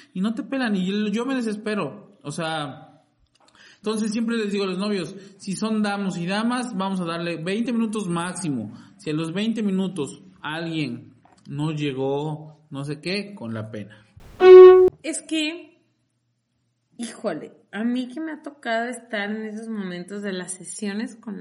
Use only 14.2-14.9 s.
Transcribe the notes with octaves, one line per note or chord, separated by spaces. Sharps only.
F#4